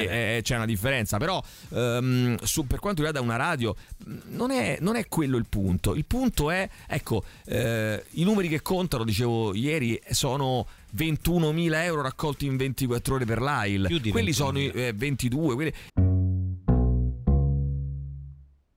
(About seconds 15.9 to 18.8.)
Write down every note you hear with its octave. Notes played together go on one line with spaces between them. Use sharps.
F#2
B1
C#2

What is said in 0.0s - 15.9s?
Eh eh, c'è una differenza però ehm, su- per quanto riguarda una radio non è, non è quello il punto il punto è ecco eh, i numeri che contano dicevo ieri sono 21.000 euro raccolti in 24 ore per l'AIL. Quelli sono i- 21.000. eh, 22 quelli,